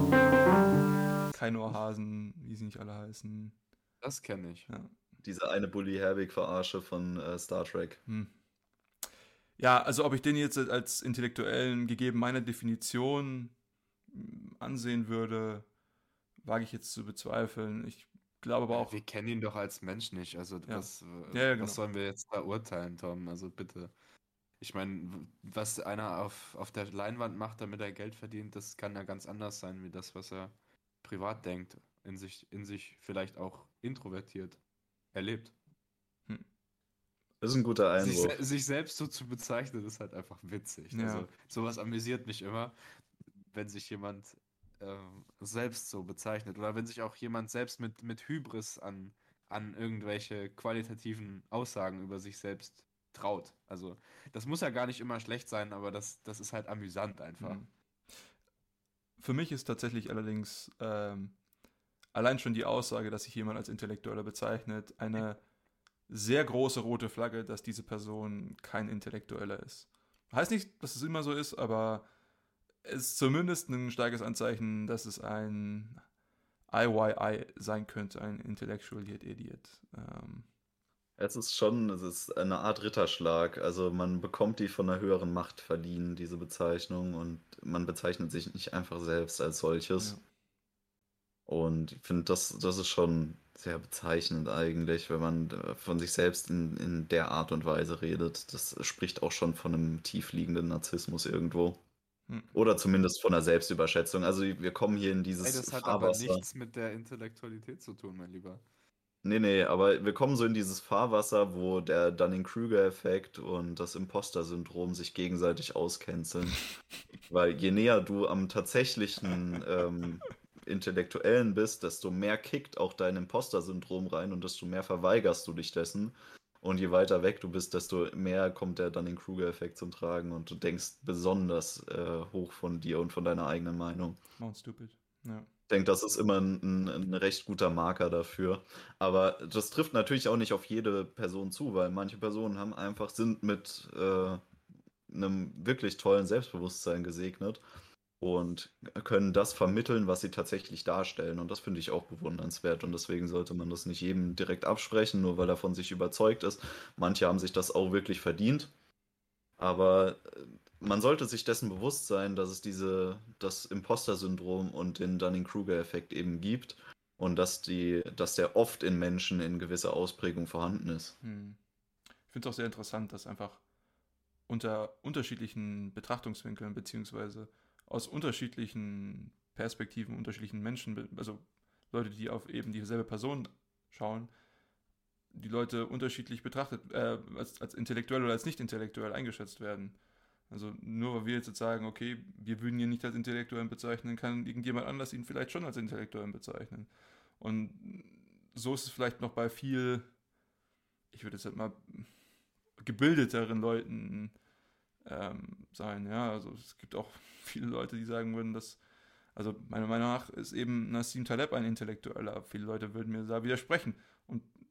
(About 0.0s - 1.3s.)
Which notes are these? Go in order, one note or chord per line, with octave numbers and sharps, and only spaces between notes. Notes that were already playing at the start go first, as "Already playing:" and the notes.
Already playing: F#2 D3
C4
C4
F#3
G3
D3